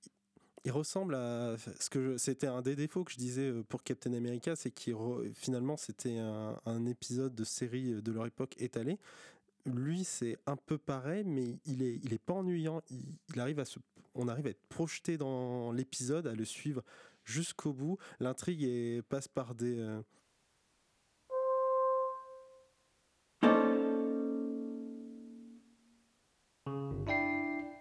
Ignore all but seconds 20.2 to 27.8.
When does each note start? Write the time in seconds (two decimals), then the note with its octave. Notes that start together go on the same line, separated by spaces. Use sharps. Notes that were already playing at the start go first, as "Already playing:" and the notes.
21.32 C5
23.43 A#3 C#4 D#4 A4 C5 D5
26.67 C#3
26.91 G1
27.07 D4 E4 D5 G5 C7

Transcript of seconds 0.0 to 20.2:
ressemble à ce que c'était un des défauts que je disais euh, pour Captain America, c'est qu'il finalement c'était un, épisode de série euh, de leur époque étalé. Lui, c'est un peu pareil, mais il est, il est pas ennuyant. Il, arrive à on arrive à être projeté dans l'épisode, à le suivre jusqu'au bout. L'intrigue passe par des, euh,